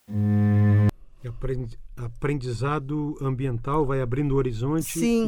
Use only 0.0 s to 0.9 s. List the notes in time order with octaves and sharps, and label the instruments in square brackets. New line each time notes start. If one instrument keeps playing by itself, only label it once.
[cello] G#2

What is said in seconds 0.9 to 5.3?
Aprendi- Aprendizado ambiental vai abrindo o horizonte Sim.